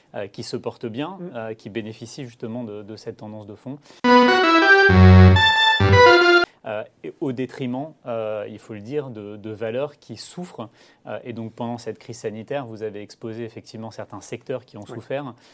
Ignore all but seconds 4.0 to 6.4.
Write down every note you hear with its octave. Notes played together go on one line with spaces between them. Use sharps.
B3
F#4
E4
G4
F#2
A5
A5
G2
B4
F4
F4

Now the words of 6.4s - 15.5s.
euh, et au détriment, il faut le dire, de, valeurs qui souffrent. et donc pendant cette crise sanitaire, vous avez exposé effectivement certains secteurs qui ont souffert.